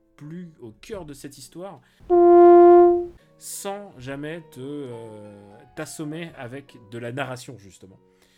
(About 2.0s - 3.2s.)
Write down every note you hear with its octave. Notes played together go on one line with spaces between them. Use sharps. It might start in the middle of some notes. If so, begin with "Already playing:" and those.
F4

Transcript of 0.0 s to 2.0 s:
plus au cœur de cette histoire,